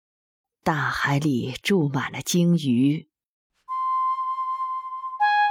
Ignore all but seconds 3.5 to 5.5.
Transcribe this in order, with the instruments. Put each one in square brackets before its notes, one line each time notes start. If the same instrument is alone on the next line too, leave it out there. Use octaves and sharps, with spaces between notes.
[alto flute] C6
[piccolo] G#5